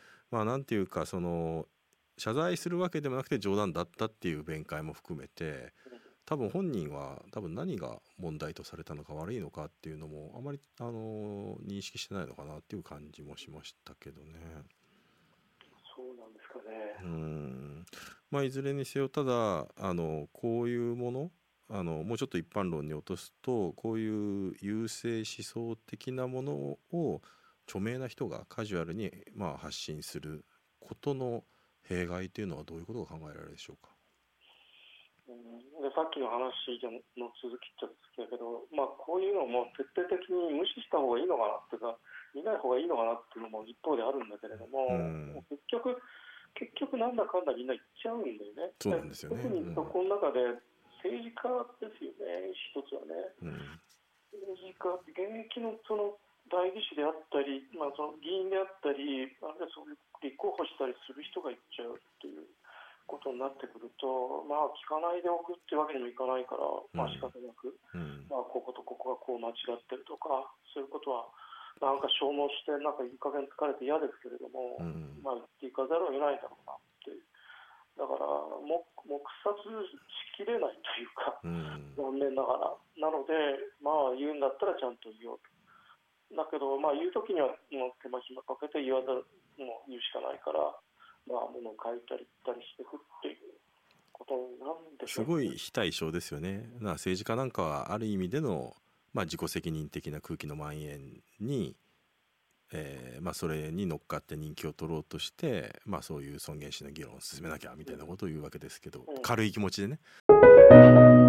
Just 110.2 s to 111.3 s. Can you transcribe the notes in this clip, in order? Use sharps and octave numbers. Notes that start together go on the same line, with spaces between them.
G#4
B4
C#5
B2 B3 D#4 D#5
D#5